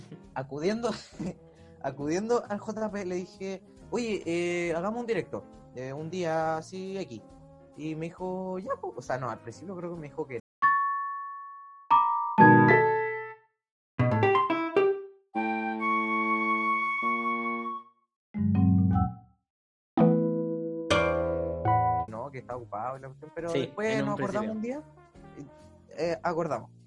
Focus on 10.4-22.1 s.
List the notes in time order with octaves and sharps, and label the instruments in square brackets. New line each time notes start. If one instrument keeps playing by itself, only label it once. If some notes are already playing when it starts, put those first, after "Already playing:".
[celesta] C#6 A6
A#5 B5 D6
[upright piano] G#2 B2 D#3 [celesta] A5 G#6
[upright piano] A4 A6 B6
[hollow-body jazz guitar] B2
A2
G4
C6
E4
G4
[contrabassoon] A2 [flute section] G5
[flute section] C#6 [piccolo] C#7
[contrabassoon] A#2
[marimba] G2 D3 F#3 G#3
G2 A#2 F#3 C4
A#2
D#2 A#2 F#5 G5 E6
[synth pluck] E3 A3 B3 [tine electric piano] E4 B4
[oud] E2 C5 D5 [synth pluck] C#6 F6
[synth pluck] A2 [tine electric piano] F#5 B5